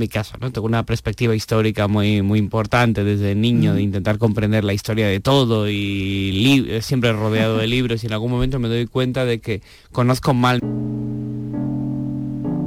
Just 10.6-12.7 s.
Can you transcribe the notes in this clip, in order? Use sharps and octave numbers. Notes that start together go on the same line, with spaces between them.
B2 A3 D4 G#4
C3 G#3 B3 D4
D3 F3 B3 D4 G#4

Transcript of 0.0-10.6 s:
mi caso, ¿no? tengo una perspectiva histórica muy, muy importante desde niño, de intentar comprender la historia de todo y siempre rodeado de libros y en algún momento me doy cuenta de que conozco mal